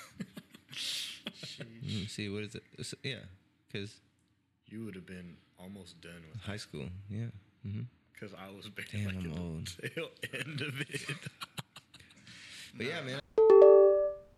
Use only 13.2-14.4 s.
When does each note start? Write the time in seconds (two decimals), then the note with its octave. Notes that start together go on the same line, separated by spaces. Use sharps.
13.38 A4
13.50 G4
13.62 D5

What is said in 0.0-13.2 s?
Mm, See what is it? It's- yeah, because you would have been almost done with high school. Yeah. hmm because I was back Damn, like I'm in the old. tail end of it. But yeah, man.